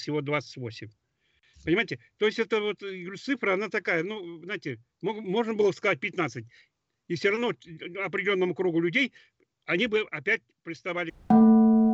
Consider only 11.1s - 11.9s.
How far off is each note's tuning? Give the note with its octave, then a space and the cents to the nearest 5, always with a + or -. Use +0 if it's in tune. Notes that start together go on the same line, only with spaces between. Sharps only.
A3 +20 F#5 +0